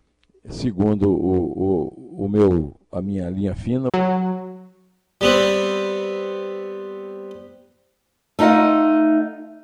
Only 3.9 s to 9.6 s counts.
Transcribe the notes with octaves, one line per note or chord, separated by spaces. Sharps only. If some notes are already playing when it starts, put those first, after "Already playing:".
F#3
G3 B3 C4
A3 D#4 F4 D#5 F#5